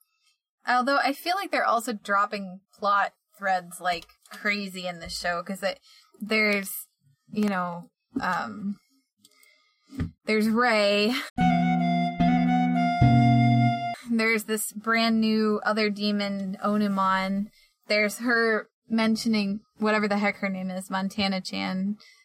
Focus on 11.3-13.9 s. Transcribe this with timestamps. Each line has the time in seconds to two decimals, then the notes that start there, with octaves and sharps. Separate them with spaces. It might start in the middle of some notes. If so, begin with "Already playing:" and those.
11.38 F3 B3 F#5
11.50 F5
11.63 F#5
11.79 F5
12.20 F3 B3 F5
12.28 F#5
12.37 F5
12.46 F#5
12.74 F5
13.01 B2 A#3 C#4